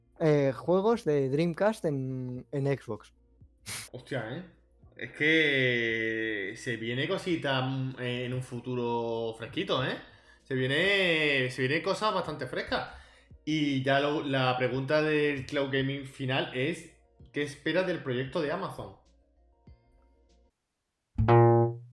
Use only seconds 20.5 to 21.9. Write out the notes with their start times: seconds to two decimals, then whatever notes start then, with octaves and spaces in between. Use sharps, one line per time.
21.18 A2
21.28 A#2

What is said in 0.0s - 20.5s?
eh, juegos de Dreamcast en, en Xbox. Hostia, ¿eh? Es que se viene cosita mm, en un futuro fresquito, ¿eh? Se viene, se viene cosas bastante frescas. Y ya lo- la pregunta del Cloud Gaming final es, ¿qué esperas del proyecto de Amazon?